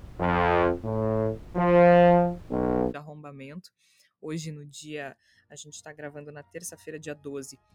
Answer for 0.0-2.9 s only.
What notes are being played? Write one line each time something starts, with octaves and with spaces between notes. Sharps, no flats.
F2
A2
F3
B1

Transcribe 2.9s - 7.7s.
arrombamento hoje no dia. A gente está gravando na terça-feira, dia 12